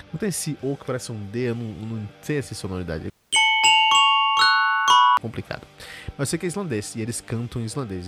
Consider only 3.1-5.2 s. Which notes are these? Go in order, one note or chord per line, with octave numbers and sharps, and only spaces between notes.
A5 C#7 F#7 G7
A5 F7 F#7
C#6 F7
C#6 E6 F#6
B5 C#6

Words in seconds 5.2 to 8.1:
complicado. Mas eu sei que é islandês, e eles cantam em islandês.